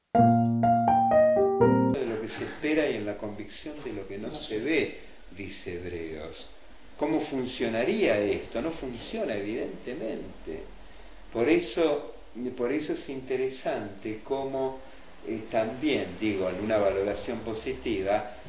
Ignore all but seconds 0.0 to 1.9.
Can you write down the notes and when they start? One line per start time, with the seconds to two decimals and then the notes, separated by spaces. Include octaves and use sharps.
0.15 A#2 A#3 F5
0.63 F5
0.88 G5
1.11 D#5
1.36 G4
1.60 A#2 G3 C4 A#4